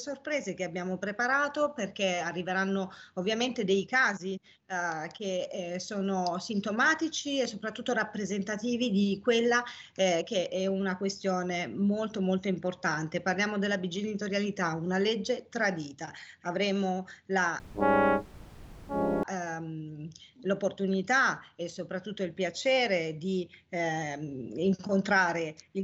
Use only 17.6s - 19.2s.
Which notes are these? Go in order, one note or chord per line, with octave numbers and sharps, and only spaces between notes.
G#2 G3 C#4
G2 F3 G#3 C#4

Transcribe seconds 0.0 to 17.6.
sorprese che abbiamo preparato perché arriveranno ovviamente dei casi che sono sintomatici e soprattutto rappresentativi di quella quella eh, che è una questione molto molto importante. Parliamo della bigenitorialità, una legge tradita. Avremo la,